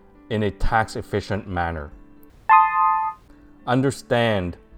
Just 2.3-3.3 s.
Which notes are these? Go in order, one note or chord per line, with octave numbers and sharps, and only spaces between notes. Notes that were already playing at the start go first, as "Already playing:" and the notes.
A5 C6 D#6